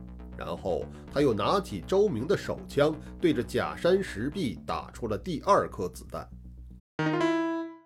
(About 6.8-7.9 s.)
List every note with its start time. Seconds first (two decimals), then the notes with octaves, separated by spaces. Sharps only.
6.99 D#3
7.06 D#4
7.13 F4
7.21 E4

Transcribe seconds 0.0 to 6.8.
然后他又拿起周明的手枪，对着假山石壁打出了第二颗子弹。